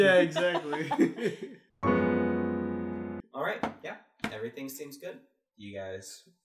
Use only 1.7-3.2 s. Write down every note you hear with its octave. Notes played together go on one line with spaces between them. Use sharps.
F#2 F3 G#3 B3 C#6